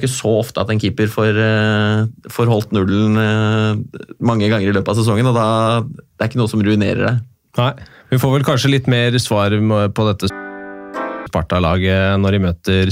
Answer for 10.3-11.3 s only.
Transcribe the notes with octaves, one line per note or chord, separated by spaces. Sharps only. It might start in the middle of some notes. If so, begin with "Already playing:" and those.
Already playing: G3 B3 D4
E3 A3 C4 D#4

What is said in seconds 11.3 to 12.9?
Sparta-laget når de møter